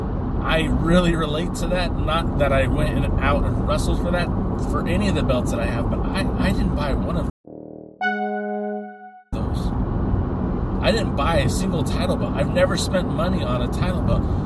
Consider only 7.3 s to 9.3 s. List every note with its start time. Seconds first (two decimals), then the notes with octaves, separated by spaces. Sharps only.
7.45 D#1
8.01 G#3 F#5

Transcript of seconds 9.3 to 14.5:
those. I didn't buy a single title belt. I've never spent money on a title belt.